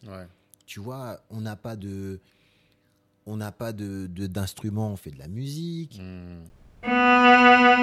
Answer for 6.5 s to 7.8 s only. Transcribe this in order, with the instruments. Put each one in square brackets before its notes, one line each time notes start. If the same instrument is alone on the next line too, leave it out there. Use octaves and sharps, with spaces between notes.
[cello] B3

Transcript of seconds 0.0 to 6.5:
Ouais. Tu vois, on n'a pas de, on n'a pas de, d'instruments, on fait de la musique, Mm.